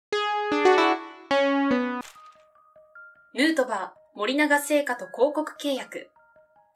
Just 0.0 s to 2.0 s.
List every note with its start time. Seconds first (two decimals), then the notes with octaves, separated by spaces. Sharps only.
0.12 G#4
0.52 D4
0.65 F#4
0.78 E4
1.31 C#4
1.71 B3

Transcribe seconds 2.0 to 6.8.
ヌートバー、森永製菓と広告契約。